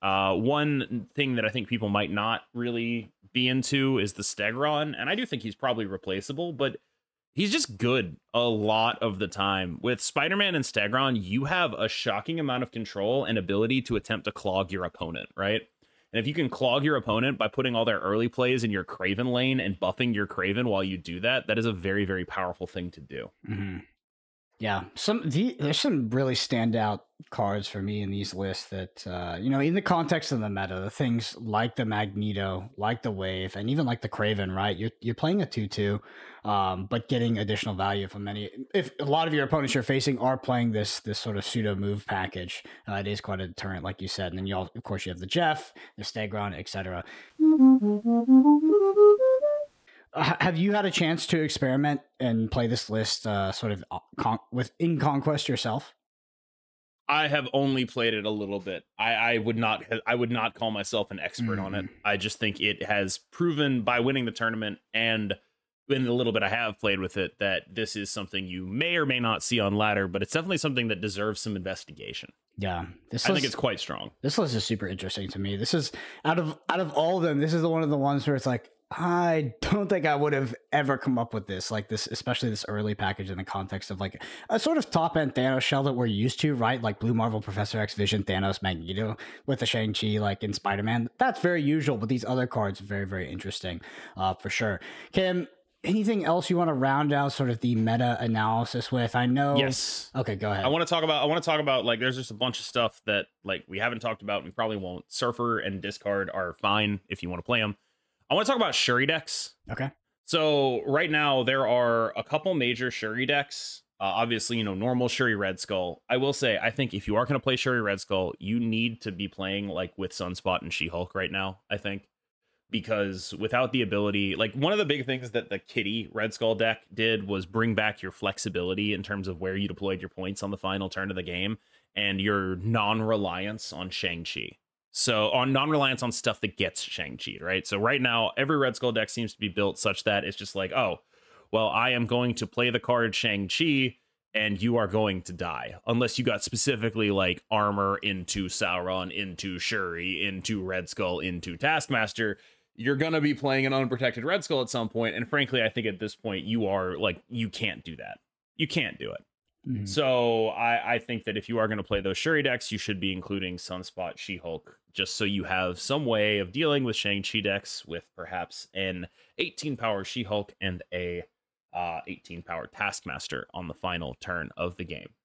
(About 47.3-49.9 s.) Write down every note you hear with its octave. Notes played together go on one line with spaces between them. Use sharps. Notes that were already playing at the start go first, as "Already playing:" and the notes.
D#4
C4
G#3
A#3
C4
D4
D#4
G#4
G4
G#4
C5
D5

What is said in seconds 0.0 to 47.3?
Uh, one thing that I think people might not really be into is the Stegron. And I do think he's probably replaceable, but he's just good a lot of the time. With Spider Man and Stegron, you have a shocking amount of control and ability to attempt to clog your opponent, right? And if you can clog your opponent by putting all their early plays in your Kraven lane and buffing your Kraven while you do that, that is a very, very powerful thing to do. Mm-hmm. Yeah, some the, there's some really standout cards for me in these lists that uh, you know, in the context of the meta, the things like the Magneto, like the Wave, and even like the Kraven. right? You're you're playing a two-two, um, but getting additional value from many. If a lot of your opponents you're facing are playing this this sort of pseudo move package, uh, it is quite a deterrent, like you said. And then you all, of course, you have the Jeff, the Stegron, etc.